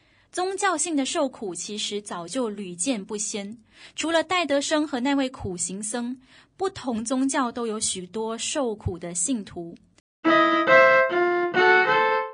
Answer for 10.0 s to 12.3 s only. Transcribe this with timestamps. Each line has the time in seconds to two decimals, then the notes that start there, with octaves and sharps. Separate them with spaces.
10.24 E4 D#5
10.67 C5 E5
11.10 F4
11.54 F#4 A4
11.86 A4 C5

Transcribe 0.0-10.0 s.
宗教性的受苦其实早就屡见不鲜。除了戴德生和那位苦行僧，不同宗教都有许多受苦的信徒，